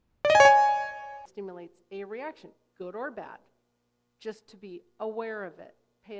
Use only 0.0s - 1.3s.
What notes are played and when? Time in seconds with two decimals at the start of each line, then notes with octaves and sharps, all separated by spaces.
0.25 D5
0.30 D#5
0.35 G#5
0.40 C#5
0.45 G#5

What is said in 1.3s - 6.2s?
stimulates a reaction, good or bad, just to be aware of it, pay